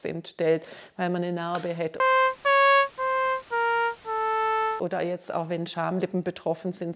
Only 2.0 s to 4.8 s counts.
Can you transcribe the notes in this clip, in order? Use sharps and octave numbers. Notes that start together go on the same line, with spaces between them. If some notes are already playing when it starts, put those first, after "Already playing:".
Already playing: C5
C#5
C5
A#4
A4